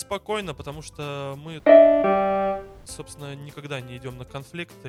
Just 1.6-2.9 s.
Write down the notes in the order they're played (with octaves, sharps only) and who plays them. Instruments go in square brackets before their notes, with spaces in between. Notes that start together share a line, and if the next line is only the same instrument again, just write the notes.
[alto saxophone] D4 [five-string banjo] D#5 E5
[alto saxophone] G3